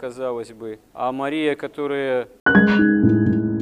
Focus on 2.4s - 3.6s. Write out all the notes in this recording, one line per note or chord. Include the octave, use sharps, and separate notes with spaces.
F#6
G#3 G#6
D#4
A2
A2